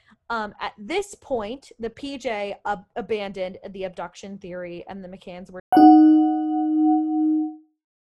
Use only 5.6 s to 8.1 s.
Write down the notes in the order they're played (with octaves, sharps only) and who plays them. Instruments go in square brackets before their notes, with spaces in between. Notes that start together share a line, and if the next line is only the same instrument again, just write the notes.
[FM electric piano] D#4 F#5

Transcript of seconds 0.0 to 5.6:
Um, at this point, the PJ ab- abandoned the abduction theory, and the McCanns were